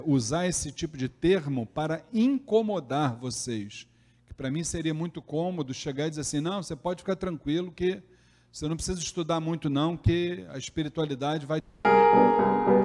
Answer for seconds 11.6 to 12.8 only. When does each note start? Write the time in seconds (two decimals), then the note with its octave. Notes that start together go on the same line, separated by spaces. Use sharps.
11.85 C2 G#4 A#4
12.13 B2 G3 B3 D4
12.39 C2
12.66 B2 G3 B3